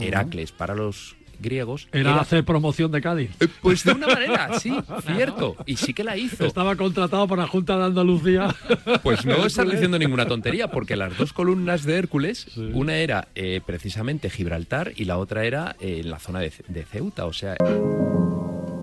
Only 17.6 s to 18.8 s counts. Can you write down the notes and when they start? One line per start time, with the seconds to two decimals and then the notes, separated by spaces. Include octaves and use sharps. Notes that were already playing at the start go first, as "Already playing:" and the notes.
Already playing: F2 C5 D#5
17.69 G#3
17.84 D#3
17.99 G1
18.14 F2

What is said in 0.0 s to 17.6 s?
Heracles para los griegos, Era hacer promoción de Cádiz. Pues de una manera, sí, cierto. Y sí que la hizo. Estaba contratado por la Junta de Andalucía. Pues no estás diciendo ninguna tontería, porque las dos columnas de Hércules, una era eh, precisamente Gibraltar y la otra era eh, en la zona de, de Ceuta, o sea,